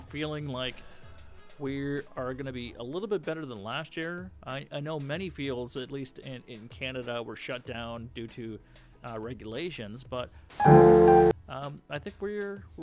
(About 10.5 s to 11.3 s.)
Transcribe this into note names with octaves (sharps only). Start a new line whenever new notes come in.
G#5
D2 D3 F3 G5
G5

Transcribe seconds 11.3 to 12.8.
um, I think we're